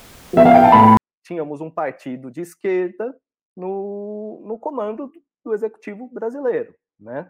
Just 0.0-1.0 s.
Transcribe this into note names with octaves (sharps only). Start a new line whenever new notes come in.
F3 B3 E5
F5
G5
A5
A2 B5